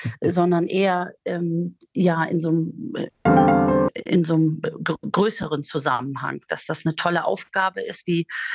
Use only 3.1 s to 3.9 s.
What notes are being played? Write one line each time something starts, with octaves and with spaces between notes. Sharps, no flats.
E2 D3 G3 C4 F5
G5
F5
C5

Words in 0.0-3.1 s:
sondern eher ähm, ja in so einem,